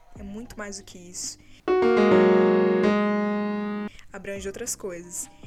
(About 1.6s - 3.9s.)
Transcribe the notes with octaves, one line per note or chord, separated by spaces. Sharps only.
F#4
A#3
G#3
F#3
G#3